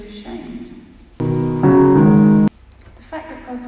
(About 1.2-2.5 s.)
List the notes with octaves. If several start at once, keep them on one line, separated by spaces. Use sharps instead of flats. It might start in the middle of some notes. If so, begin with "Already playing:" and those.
Already playing: B2 D#3
C#3 F#3
D#3 G#3